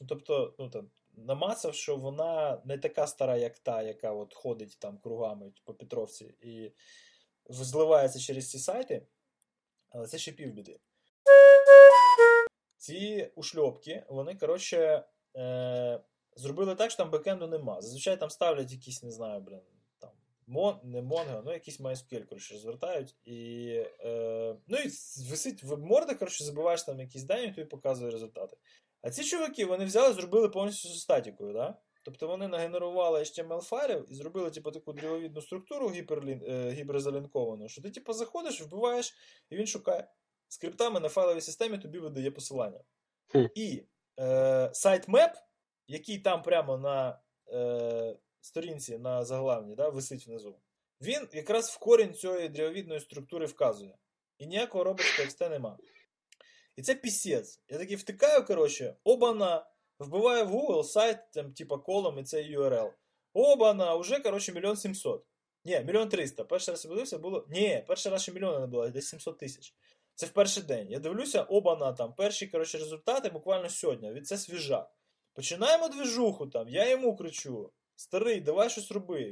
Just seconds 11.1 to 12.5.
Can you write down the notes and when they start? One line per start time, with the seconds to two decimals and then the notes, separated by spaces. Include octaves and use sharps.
11.27 C#5
11.66 C#5
11.91 B5
12.18 A#4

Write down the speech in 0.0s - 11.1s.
Ну, тобто, ну там намацав, що вона не така стара, як та, яка от ходить там кругами по Петровці і зливається через ці сайти, але це ще півбіди.